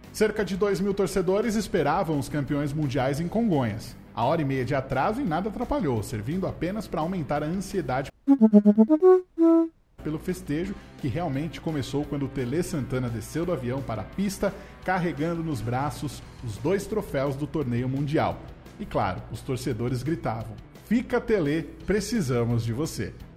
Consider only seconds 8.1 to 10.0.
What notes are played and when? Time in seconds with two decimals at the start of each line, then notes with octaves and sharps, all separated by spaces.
8.28 C#4
8.40 A3
8.52 G#3
8.65 G#3
8.77 A3
8.89 D#4
9.01 F#4
9.38 E4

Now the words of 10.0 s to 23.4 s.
pelo festejo, que realmente começou quando o Tele Santana desceu do avião para a pista, carregando nos braços os dois troféus do torneio mundial. E claro, os torcedores gritavam: Fica Tele, precisamos de você.